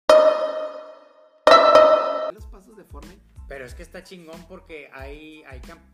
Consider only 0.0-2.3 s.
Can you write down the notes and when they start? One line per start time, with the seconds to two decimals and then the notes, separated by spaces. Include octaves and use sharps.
0.09 D#5
1.47 D#5
1.51 E5
1.75 D#5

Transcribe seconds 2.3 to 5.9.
los pasos de Fortnite. Pero es que está chingón porque hay, hay cam-